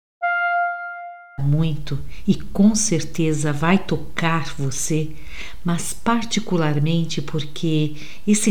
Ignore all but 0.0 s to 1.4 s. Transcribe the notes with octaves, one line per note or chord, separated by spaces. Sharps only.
F5